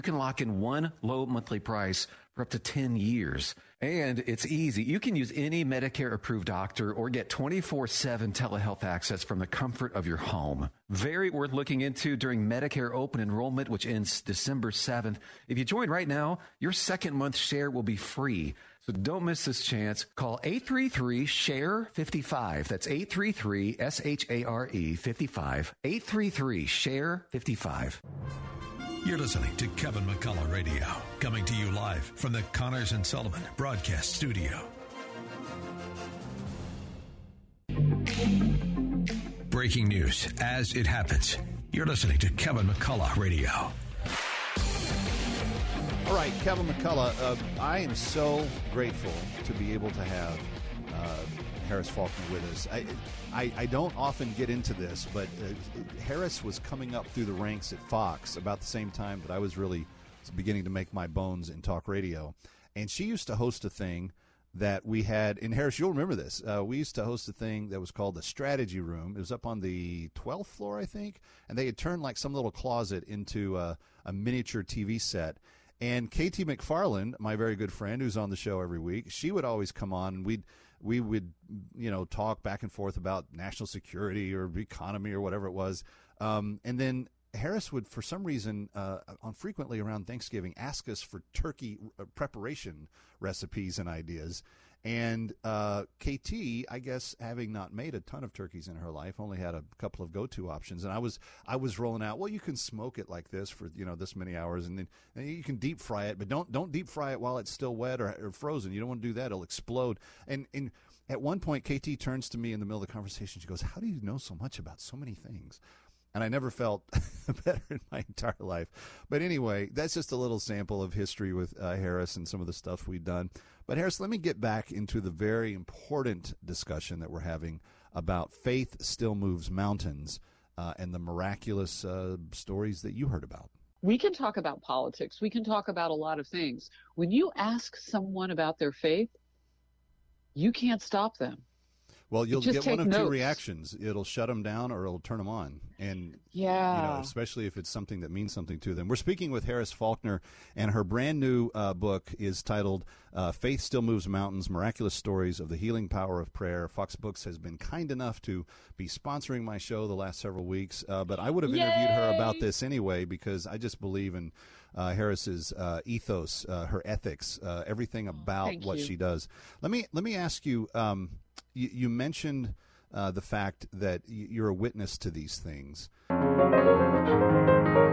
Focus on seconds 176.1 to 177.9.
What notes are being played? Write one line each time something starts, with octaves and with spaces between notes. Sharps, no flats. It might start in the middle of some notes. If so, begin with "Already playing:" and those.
Already playing: F2 C#4
C#3
F#3 C#5 F5
C5 D#5
C#4
A#4 C#5
F2 C5
D#4 C5
A#4
G#2
C5
D#3
C5
G#3 C5
D#4
A#4 C#5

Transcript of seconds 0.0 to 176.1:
can lock in one low monthly price for up to 10 years. And it's easy. You can use any Medicare approved doctor or get 24 7 telehealth access from the comfort of your home. Very worth looking into during Medicare open enrollment, which ends December 7th. If you join right now, your second month share will be free. So don't miss this chance. Call 833 SHARE 55. That's 833 S H A R E 55. 833 SHARE 55. You're listening to Kevin McCullough Radio, coming to you live from the Connors and Sullivan Broadcast Studio. Breaking news as it happens. You're listening to Kevin McCullough Radio. All right, Kevin McCullough, uh, I am so grateful to be able to have uh, Harris Faulkner with us. I, I, I, don't often get into this, but uh, Harris was coming up through the ranks at Fox about the same time that I was really beginning to make my bones in talk radio. And she used to host a thing that we had in Harris. You'll remember this. Uh, we used to host a thing that was called the Strategy Room. It was up on the 12th floor, I think, and they had turned like some little closet into a, a miniature TV set. And KT McFarland, my very good friend who's on the show every week, she would always come on and we'd we would you know talk back and forth about national security or economy or whatever it was. Um, and then Harris would, for some reason, uh, on frequently around Thanksgiving, ask us for turkey uh, preparation recipes and ideas. And uh, KT, I guess, having not made a ton of turkeys in her life, only had a couple of go-to options. And I was I was rolling out. Well, you can smoke it like this for you know this many hours, and then and you can deep fry it, but don't don't deep fry it while it's still wet or, or frozen. You don't want to do that; it'll explode. And and at one point, KT turns to me in the middle of the conversation. She goes, "How do you know so much about so many things?" And I never felt better in my entire life. But anyway, that's just a little sample of history with uh, Harris and some of the stuff we've done. But Harris, let me get back into the very important discussion that we're having about faith still moves mountains uh, and the miraculous uh, stories that you heard about. We can talk about politics. We can talk about a lot of things. When you ask someone about their faith, you can't stop them. Well, you'll get one of notes. two reactions. It'll shut them down or it'll turn them on. And yeah, you know, especially if it's something that means something to them. We're speaking with Harris Faulkner, and her brand new uh, book is titled uh, "Faith Still Moves Mountains: Miraculous Stories of the Healing Power of Prayer." Fox Books has been kind enough to be sponsoring my show the last several weeks, uh, but I would have interviewed her about this anyway because I just believe in uh, Harris's uh, ethos, uh, her ethics, everything about Thank what you. she does. Let me let me ask you. Um, you, you mentioned uh, the fact that you're a witness to these things.